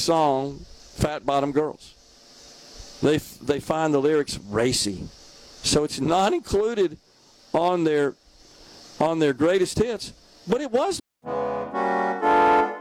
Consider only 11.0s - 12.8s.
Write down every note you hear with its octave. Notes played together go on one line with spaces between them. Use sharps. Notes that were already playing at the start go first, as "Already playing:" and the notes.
E2 C#3 E3 G#3 B3
G3 A#3 C#4 F#4
G#3 B3 D4 F4 A4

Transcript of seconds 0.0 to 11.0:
song, Fat Bottom Girls. They, they find the lyrics racy. So it's not included on their on their greatest hits, but it was